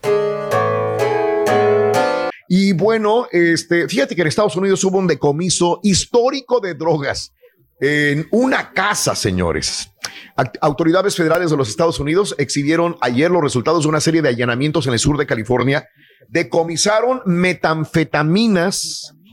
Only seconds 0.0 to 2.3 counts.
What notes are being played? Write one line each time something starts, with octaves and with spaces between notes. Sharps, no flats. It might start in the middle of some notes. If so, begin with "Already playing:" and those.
D3 G#3 D4
A2 E3 B3
B2 A3 E4 G#4
A2 G#3 B3 E4
F3 B3 D4